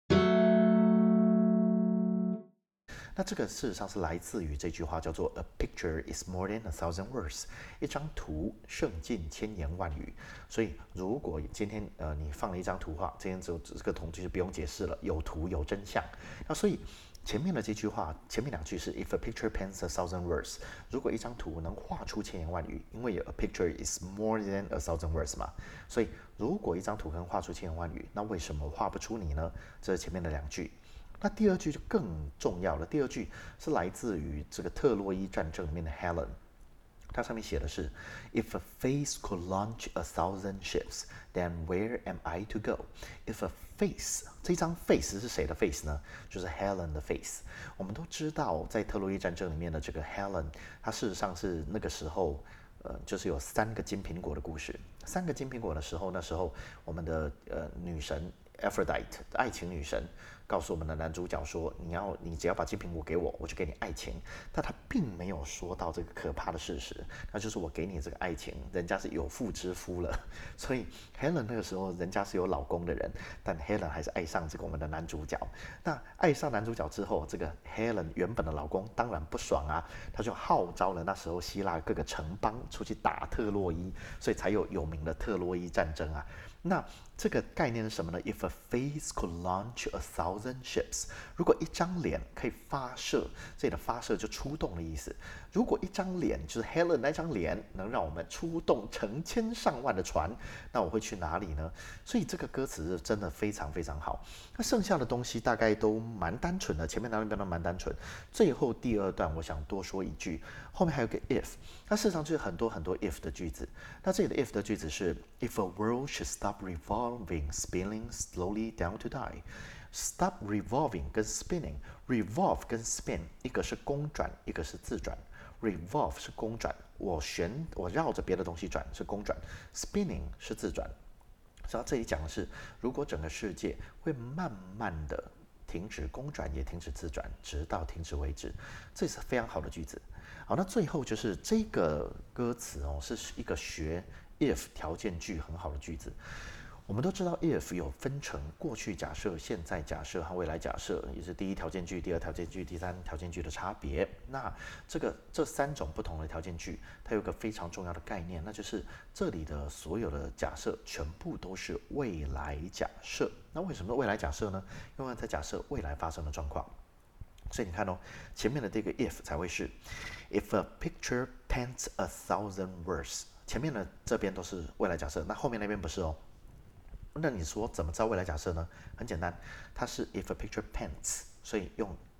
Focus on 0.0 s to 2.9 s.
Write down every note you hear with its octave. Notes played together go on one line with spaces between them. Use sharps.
F#3 A3